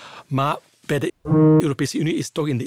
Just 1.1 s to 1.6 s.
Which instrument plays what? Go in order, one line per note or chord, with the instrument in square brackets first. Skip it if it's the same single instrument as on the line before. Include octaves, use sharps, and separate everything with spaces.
[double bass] D#3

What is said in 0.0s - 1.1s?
Maar bij de